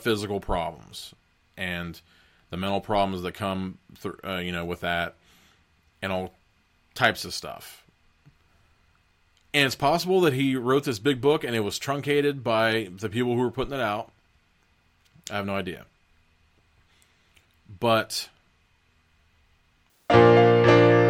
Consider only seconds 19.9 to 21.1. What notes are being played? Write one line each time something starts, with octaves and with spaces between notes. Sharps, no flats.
A#2 F3 A#3 D4 F5
F5
A#2 F3 A#3 D4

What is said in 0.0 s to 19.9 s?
physical problems and the mental problems that come through uh, you know with that and all types of stuff and it's possible that he wrote this big book and it was truncated by the people who were putting it out. I have no idea. But